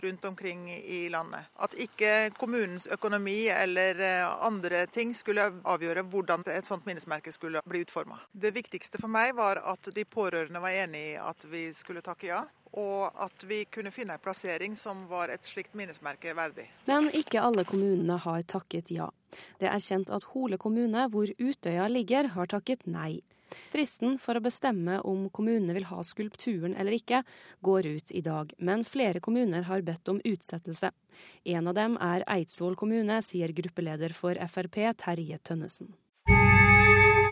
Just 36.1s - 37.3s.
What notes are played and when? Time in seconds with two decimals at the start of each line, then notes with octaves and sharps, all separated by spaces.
36.28 B1 G2 F#3 G#4 A5 C#7